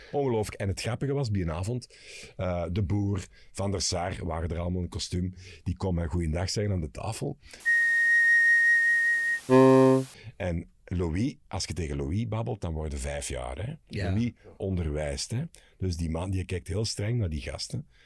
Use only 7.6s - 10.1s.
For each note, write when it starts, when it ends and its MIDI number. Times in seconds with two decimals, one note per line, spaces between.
7.66 9.35 94
9.51 9.97 48